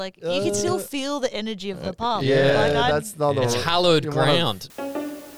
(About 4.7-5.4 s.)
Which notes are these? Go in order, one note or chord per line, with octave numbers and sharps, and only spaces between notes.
C#4
D4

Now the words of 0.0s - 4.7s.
Like you can uh. still feel the energy of the uh, pub. yeah, like, I- that's not It's the hallowed you wanna- ground.